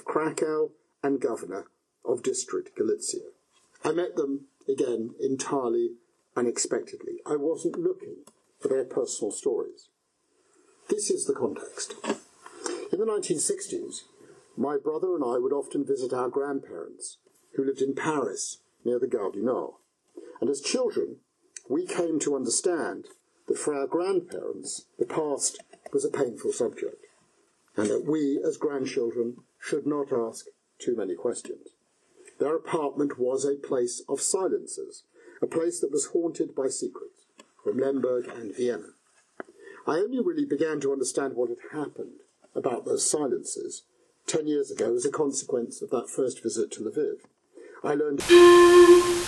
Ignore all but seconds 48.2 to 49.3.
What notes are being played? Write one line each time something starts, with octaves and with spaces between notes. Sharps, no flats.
F4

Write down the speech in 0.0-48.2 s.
Krakow and governor of District Galicia. I met them again entirely unexpectedly. I wasn't looking for their personal stories. This is the context. In the 1960s, my brother and I would often visit our grandparents, who lived in Paris, near the Gare du Nord. And as children, we came to understand that for our grandparents, the past was a painful subject, and that we, as grandchildren, should not ask too many questions. Their apartment was a place of silences, a place that was haunted by secrets from Lemberg and Vienna. I only really began to understand what had happened about those silences ten years ago as a consequence of that first visit to Lviv. I learned